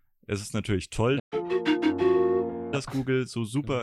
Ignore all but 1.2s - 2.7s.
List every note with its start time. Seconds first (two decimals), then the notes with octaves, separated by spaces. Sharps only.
1.32 F3 A4
1.50 A#3 F#4
1.66 F3 D#4
1.82 F#2 D#4
1.99 F3 F#4
2.16 A#3
2.32 A#3
2.49 A#3